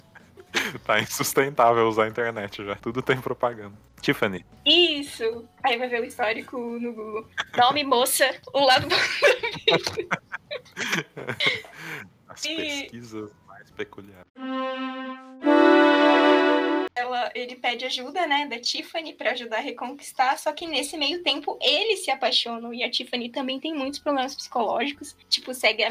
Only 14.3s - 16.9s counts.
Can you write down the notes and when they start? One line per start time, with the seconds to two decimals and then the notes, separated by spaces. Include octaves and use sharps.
14.40 C4
15.44 D4 E4 F#4 B4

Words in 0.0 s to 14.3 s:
tá insustentável usar a internet já. Tudo tem propaganda. Tiffany. Isso! Aí vai ver o histórico no Google. Nome, moça, o lado do As E- pesquisas mais peculiares.